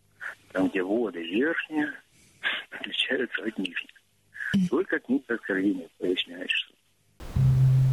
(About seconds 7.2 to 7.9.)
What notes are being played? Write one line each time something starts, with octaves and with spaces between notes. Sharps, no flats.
C3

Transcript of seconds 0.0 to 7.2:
там, где воды верхние отличаются от нижних. Только книга Откровения поясняет, что